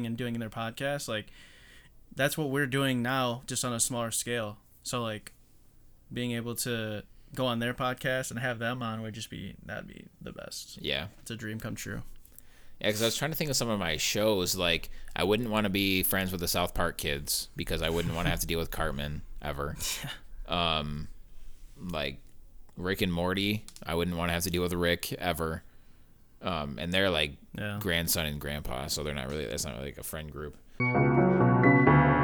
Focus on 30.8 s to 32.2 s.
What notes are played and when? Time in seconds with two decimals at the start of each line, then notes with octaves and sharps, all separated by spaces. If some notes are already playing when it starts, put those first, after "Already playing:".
Already playing: B2 C#7
30.95 C#2
31.17 F#3
31.40 B2
31.63 C#3 B6
31.87 D2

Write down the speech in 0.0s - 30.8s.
and doing their podcast, like, that's what we're doing now, just on a smaller scale. So like, being able to go on their podcast and have them on would just be that'd be the best. yeah. It's a dream come true. Yeah, because I was trying to think of some of my shows. Like, I wouldn't want to be friends with the South Park kids because I wouldn't want to have to deal with Cartman ever. Yeah. Um, like, Rick and Morty. I wouldn't want to have to deal with Rick ever. Um, and they're like Yeah. grandson and grandpa, so they're not really. That's not really like a friend group.